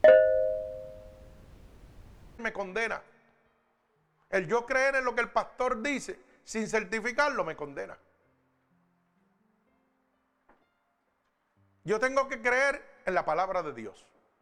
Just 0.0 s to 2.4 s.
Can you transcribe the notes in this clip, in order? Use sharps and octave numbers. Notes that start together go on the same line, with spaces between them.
C5 D#5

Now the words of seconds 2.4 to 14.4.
me condena. El yo creer en lo que el pastor dice, sin certificarlo, me condena. Yo tengo que creer en la palabra de Dios.